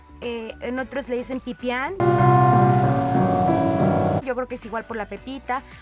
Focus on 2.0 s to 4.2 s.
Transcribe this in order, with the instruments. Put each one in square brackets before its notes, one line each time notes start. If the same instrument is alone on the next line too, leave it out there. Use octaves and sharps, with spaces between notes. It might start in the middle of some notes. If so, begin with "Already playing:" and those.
Already playing: [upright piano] C2 A#2 G3 F4 F#4
C2 F4
A#2 G3
A1
G2 D#3 F#3
A1 E4
G2 D#3 F#3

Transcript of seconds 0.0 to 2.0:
eh, en otros le dicen pipián.